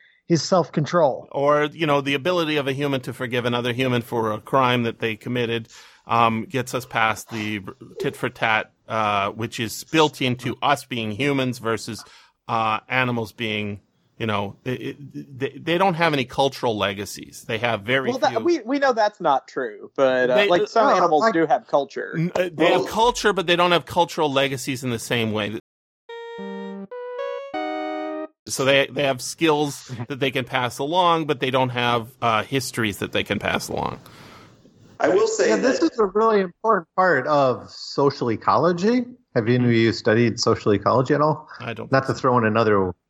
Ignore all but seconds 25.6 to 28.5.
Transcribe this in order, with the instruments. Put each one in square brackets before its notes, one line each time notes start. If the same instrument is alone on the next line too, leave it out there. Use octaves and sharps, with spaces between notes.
[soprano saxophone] A#4
[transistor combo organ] G3
B4
[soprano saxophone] C#5
[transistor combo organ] D#4 G4 D#5 [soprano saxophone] F#5